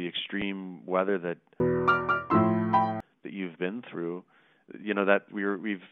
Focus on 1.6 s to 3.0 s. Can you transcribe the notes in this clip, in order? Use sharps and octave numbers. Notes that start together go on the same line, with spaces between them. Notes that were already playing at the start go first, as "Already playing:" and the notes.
Already playing: E2 B2 B3
D6 F6
D6 F6
A2 F3 A3 E4 C6 E6
G5 B5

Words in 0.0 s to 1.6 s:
extreme weather that